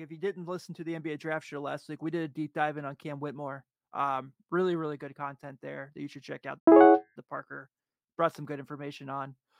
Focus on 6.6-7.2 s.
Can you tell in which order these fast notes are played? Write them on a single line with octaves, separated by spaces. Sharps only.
E4 G#4 C#5 F#5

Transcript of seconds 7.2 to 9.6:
The Parker brought some good information on.